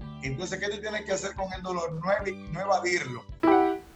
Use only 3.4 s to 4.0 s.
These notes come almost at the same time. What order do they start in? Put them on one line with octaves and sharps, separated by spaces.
E4 G4 F#5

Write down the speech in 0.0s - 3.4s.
entonces, ¿qué tú tienes que hacer con el dolor? No, evadirlo.